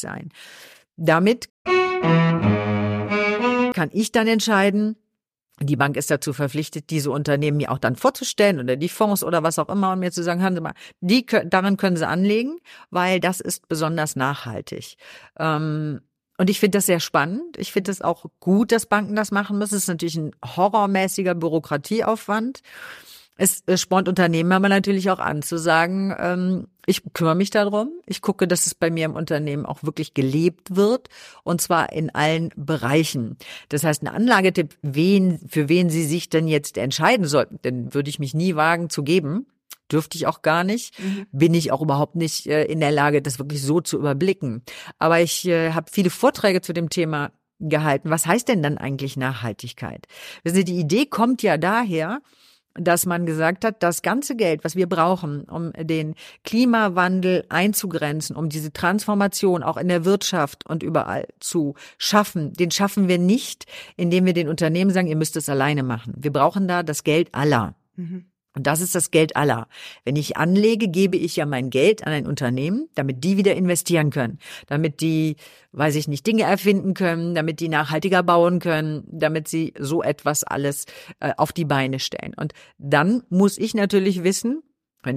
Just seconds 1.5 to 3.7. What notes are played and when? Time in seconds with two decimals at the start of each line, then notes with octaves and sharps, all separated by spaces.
1.67 F#4
2.02 E3
2.38 G#2
3.08 G#3
3.39 B3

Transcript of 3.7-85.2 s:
kann ich dann entscheiden, die Bank ist dazu verpflichtet, diese Unternehmen mir auch dann vorzustellen oder die Fonds oder was auch immer und mir zu sagen, hören Sie mal, die, daran können Sie anlegen, weil das ist besonders nachhaltig. Ähm, und ich finde das sehr spannend. Ich finde es auch gut, dass Banken das machen müssen. Es ist natürlich ein horrormäßiger Bürokratieaufwand. Es, spornt Unternehmen aber natürlich auch an, zu sagen, ähm, ich kümmere mich darum. Ich gucke, dass es bei mir im Unternehmen auch wirklich gelebt wird und zwar in allen Bereichen. Das heißt, ein Anlagetipp, wen, für wen Sie sich denn jetzt entscheiden sollten, den würde ich mich nie wagen zu geben dürfte ich auch gar nicht, mhm. bin ich auch überhaupt nicht äh, in der Lage, das wirklich so zu überblicken. Aber ich äh, habe viele Vorträge zu dem Thema gehalten. Was heißt denn dann eigentlich Nachhaltigkeit? Wissen Sie, die Idee kommt ja daher, dass man gesagt hat, das ganze Geld, was wir brauchen, um den Klimawandel einzugrenzen, um diese Transformation auch in der Wirtschaft und überall zu schaffen, den schaffen wir nicht, indem wir den Unternehmen sagen, ihr müsst es alleine machen. Wir brauchen da das Geld aller. Mhm. Und das ist das Geld aller. Wenn ich anlege, gebe ich ja mein Geld an ein Unternehmen, damit die wieder investieren können, damit die, weiß ich nicht, Dinge erfinden können, damit die nachhaltiger bauen können, damit sie so etwas alles äh, auf die Beine stellen. Und dann muss ich natürlich wissen, Wenn